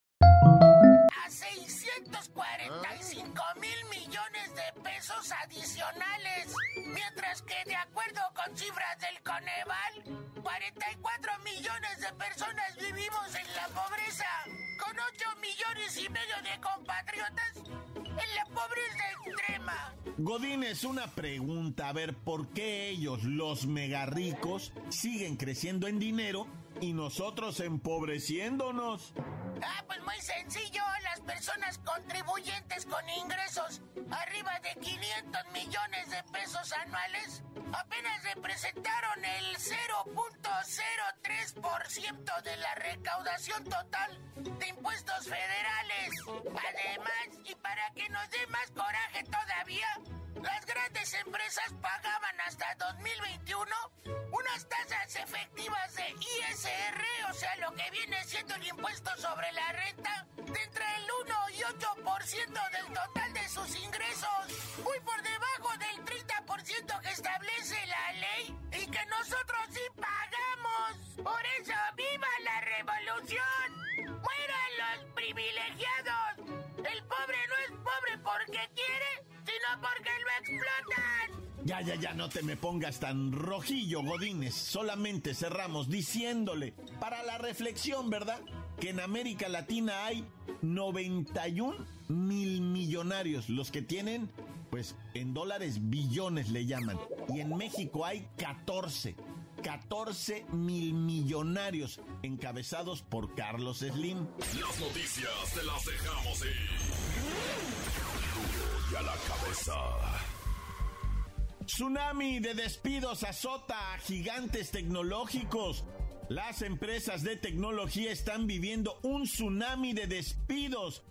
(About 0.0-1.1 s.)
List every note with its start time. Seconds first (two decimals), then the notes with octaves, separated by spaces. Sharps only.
0.21 F2 F5
0.42 C#3 E3
0.61 E3 E5
0.81 G#3 C4